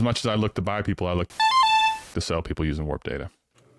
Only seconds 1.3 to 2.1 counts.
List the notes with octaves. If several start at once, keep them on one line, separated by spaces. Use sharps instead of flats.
A5
C6
A5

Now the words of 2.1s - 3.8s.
to sell people using Warp data.